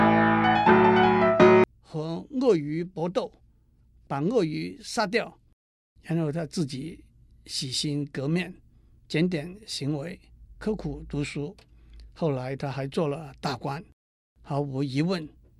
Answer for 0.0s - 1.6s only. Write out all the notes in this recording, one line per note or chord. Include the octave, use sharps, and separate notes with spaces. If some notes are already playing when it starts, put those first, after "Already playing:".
Already playing: A1 A2 E3
F#5
G#5
B1 A2 F#3 A5
A5
F#5
G#5
E5
A2 F#3 D#5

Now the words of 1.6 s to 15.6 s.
和鳄鱼搏斗，把鳄鱼杀掉，然后他自己洗心革面，检点行为，刻苦读书。后来他还做了大官。毫无疑问，